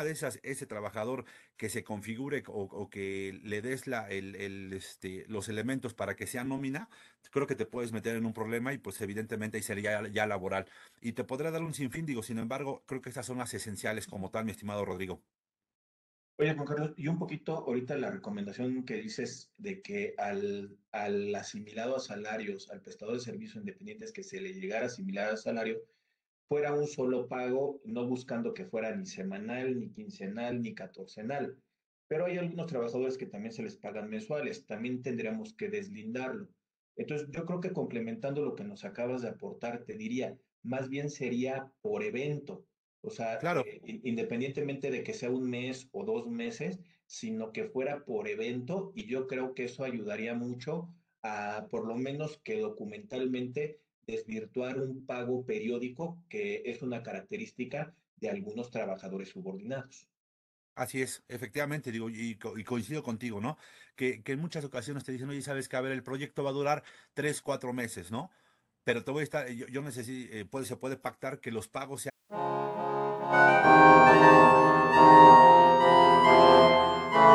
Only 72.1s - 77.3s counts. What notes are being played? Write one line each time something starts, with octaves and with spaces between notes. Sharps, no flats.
C#3 F3 G#3
C#3 F3 G#3
C#3 F3 G#3
F#5
G5
E2 C3 D#3 G5
E2 C3 D#3 A5
A#5
A5
E2 C3 D#3
E2 C3 D#3 A#5
E2 C3 F3
E2 C3 F3 B5
E2 C3 F3 C6
E2 C3 F3
C#3 E3 A3 B5